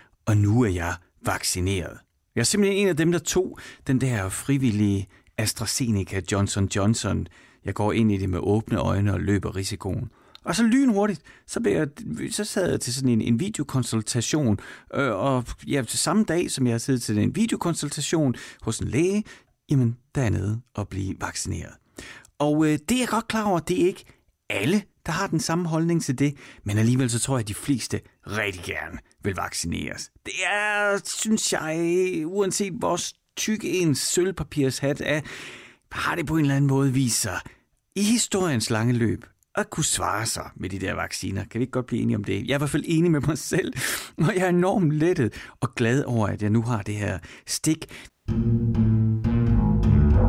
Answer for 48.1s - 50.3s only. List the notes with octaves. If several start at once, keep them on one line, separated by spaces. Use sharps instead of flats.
D1 A#2
A2
A#2
G#1 A#2
G#1 D2
F1 A#3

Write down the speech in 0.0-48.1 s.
og nu er jeg vaccineret. Jeg er simpelthen en af dem, der tog den der frivillige AstraZeneca Johnson Johnson. Jeg går ind i det med åbne øjne og løber risikoen. Og så lynhurtigt, så, blev jeg, så sad jeg til sådan en, en videokonsultation, øh, og ja, til samme dag, som jeg har siddet til en videokonsultation hos en læge, jamen, der er nede og blive vaccineret. Og øh, det er jeg godt klar over, det er ikke alle, der har den samme holdning til det, men alligevel så tror jeg, at de fleste rigtig gerne vil vaccineres. Det er, synes jeg, uanset hvor tyk ens sølvpapirshat er, har det på en eller anden måde vist sig i historiens lange løb at kunne svare sig med de der vacciner. Kan vi ikke godt blive enige om det? Jeg er i hvert fald enig med mig selv, og jeg er enormt lettet og glad over, at jeg nu har det her stik,